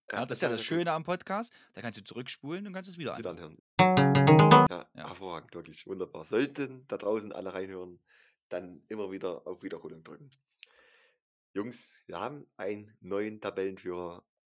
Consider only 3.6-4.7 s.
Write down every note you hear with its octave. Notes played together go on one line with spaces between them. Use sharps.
F#3
C#3
C#3
D#3
G#3
F#3 B3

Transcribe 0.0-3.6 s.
Ja, Ja, das ist ja das ja gut. Schöne am Podcast. Da kannst du zurückspulen und kannst es wieder wieder anhören.